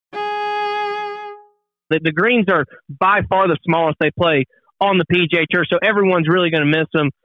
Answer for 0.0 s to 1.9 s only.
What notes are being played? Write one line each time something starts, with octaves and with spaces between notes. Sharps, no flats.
G#4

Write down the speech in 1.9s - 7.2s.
That the greens are by far the smallest they play on the PGA Tour, so everyone's really going to miss them.